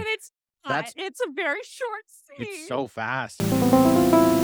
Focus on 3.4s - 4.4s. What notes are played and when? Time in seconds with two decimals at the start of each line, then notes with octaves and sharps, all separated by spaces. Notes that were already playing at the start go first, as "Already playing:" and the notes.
Already playing: A2 E3 G3
3.52 C4
3.62 B3
3.73 C4
3.85 E4
3.96 F4
4.13 E4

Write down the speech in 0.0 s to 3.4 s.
and it's That's- uh, it's a very short scene It's so fast.